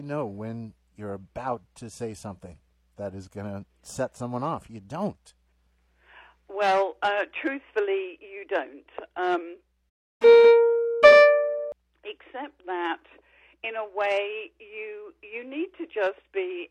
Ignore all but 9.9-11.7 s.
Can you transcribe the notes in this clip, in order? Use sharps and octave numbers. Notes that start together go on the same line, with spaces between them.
A#4
D5